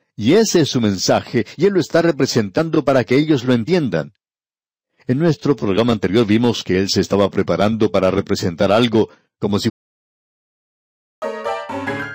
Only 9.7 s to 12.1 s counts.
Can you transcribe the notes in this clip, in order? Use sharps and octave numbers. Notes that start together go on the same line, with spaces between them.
A3 A#4 C#5 D#5
A#4 D5 E5 G5 A5
G2 C4 C#4 A5
A2 D3 C#4 G#4 G#6 C7
F6 G6